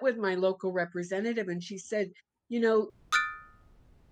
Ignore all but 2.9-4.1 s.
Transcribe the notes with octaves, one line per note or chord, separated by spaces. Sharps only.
D#6 F6 F#6 A6 D7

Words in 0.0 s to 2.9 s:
with my local representative and she said, you know,